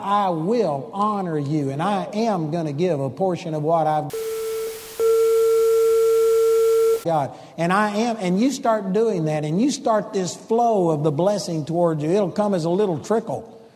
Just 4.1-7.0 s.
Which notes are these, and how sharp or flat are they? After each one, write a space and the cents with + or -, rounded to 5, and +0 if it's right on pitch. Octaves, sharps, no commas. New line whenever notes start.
A4 +20
A4 +45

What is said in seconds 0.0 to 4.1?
I will honor you, and I am going to give a portion of what I've